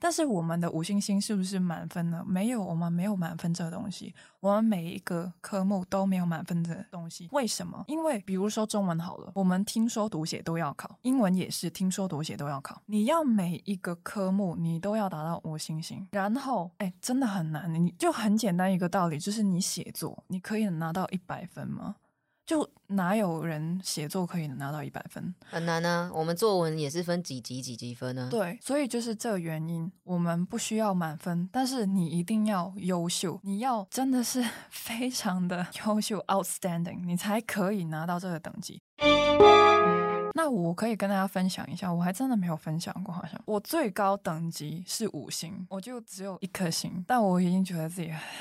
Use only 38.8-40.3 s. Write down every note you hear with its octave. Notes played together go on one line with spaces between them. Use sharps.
G1 D4 D6
F4 G#4 E5 D6
F3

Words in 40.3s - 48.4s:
那我可以跟大家分享一下，我还真的没有分享过，好像我最高等级是五星，我就只有一颗星，但我已经觉得自己